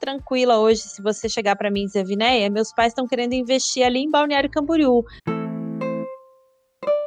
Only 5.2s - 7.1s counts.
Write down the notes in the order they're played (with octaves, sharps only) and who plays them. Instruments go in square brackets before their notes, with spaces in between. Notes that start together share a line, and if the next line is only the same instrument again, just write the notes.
[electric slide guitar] E3 A3 C4 E4 [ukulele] A4
[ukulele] C5
C5
D5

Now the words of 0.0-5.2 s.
tranquila hoje se você chegar para mim e dizer, Vinéia, meus pais estão querendo investir ali em Balneário Camboriú,